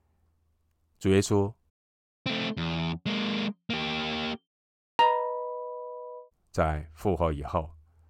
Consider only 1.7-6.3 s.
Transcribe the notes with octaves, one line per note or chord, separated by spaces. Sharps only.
A3 C4
E2
G#3 A#3
A#3 G4
B4 D#5 A#5 B5